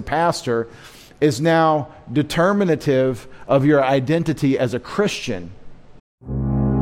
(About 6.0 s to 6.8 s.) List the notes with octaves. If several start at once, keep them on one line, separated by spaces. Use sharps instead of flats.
C2 C3 G#3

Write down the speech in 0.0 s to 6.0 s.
pastor is now determinative of your identity as a Christian.